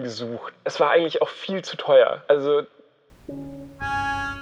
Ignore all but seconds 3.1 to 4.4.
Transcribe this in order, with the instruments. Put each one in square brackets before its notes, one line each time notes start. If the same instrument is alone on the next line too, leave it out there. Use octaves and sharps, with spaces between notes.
[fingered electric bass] D3 C#4
[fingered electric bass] F#1 C2 G2 [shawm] C#4 [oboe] G#5